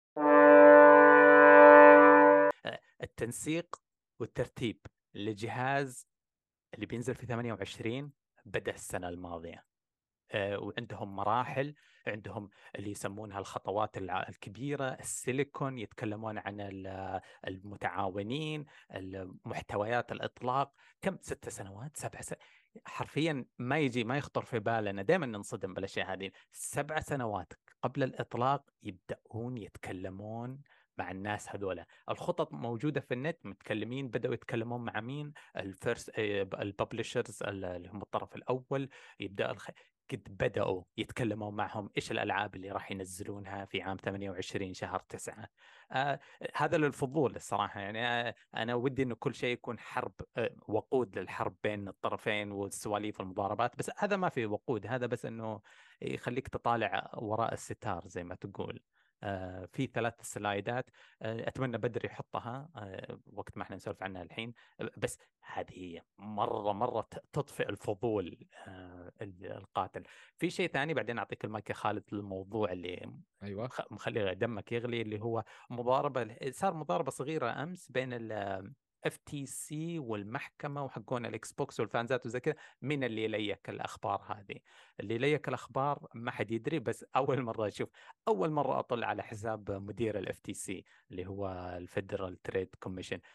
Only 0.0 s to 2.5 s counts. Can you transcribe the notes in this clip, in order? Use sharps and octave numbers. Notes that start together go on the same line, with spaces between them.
D3 D4 B4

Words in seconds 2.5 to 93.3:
آه، التنسيق والترتيب لجهاز اللي بينزل في 28 بدأ السنة الماضية. وعندهم مراحل عندهم اللي يسمونها الخطوات الكبيرة السيليكون يتكلمون عن المتعاونين محتويات الإطلاق. كم؟ ست سنوات؟ سبع سنوات حرفيا ما يجي ما يخطر في بالنا دائما ننصدم بالأشياء هذه. سبع سنوات قبل الإطلاق يبدأون يتكلمون مع الناس هذولا الخطط موجودة في النت متكلمين بدأوا يتكلمون مع مين؟ ال first ال publishers اللي هم الطرف الأول. يبدأ الخ... قد بدأوا يتكلموا معهم إيش الألعاب اللي راح ينزلونها في عام 28 شهر 9 آه هذا للفضول الصراحة. يعني آه أنا ودي إنه كل شيء يكون حرب آه وقود للحرب بين الطرفين والسواليف والمضاربات. بس هذا ما في وقود هذا بس إنه يخليك تطالع وراء الستار زي ما تقول. في ثلاث slide ات آه، أتمنى بدر يحطها آه، وقت ما إحنا نسولف عنها الحين. بس هذه هي مرة مرة تطفئ الفضول القاتل. في شيء ثاني بعدين أعطيك المايك يا خالد للموضوع اللي أيوه. مخلي دمك يغلي اللي هو مضاربة صار مضاربة صغيرة أمس بين FTC والمحكمة وحقون الإكس بوكس والفانزات وزي كذا من ال leak الأخبار هذه. ال leak الأخبار ما حد يدري بس أول مرة أشوف. أول مرة اطل على حساب مدير ال FTC اللي هو ال Federal Trade Commission